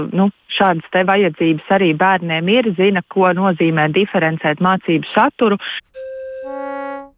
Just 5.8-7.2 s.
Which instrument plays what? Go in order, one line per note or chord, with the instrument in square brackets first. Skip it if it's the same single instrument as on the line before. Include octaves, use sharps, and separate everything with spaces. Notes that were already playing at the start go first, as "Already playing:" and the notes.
[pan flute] C5
[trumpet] C#4